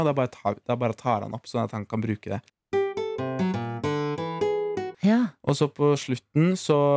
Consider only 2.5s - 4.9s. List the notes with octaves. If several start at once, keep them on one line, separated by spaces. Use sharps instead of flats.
G4
A4
C3
F#3
A#2
D3
E3
G#4
F#4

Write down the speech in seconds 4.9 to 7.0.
Ja. Og så på slutten så,